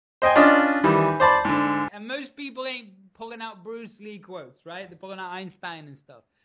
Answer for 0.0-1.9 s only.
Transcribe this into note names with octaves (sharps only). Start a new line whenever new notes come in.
C5 D#5 G5 G#5
C#4 D4 F4 D5 D#5
D#3 E3 G3
C5 D5 A5 B5
G#2 D3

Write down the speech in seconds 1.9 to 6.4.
And most people ain't pulling out Bruce Lee quotes, right? They're pulling out Einstein and stuff.